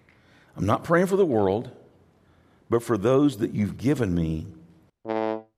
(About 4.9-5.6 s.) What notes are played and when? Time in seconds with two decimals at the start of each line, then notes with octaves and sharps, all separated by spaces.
5.06 A2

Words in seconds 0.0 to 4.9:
I'm not praying for the world, but for those that you've given me,